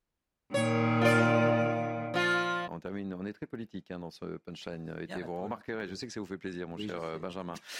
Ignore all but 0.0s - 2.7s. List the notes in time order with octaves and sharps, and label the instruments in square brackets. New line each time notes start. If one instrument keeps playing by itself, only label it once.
[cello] A#2 D#3 [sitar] C#5
[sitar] F4 D5
F3 F4